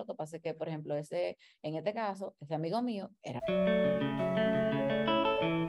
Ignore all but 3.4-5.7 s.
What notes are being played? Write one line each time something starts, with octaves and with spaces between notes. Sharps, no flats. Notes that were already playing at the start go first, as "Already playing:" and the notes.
E5
F#3 D5
A3
C#3
C#3
F#3 E5
A3
C#3
C#3
C#5
A3 D5
E4 C#5
A4 C#5
D5
E3 E5